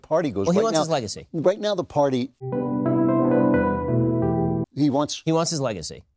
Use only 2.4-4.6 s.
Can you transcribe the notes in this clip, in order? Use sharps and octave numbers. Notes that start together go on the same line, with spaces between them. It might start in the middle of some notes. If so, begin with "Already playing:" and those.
Already playing: C3 G4
G3 B3 D4 B4
C3 E4
C5
G3 B3 D4
B4
E2 B4
B2 A3 E4
E2 G4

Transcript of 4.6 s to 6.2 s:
he wants He wants his legacy.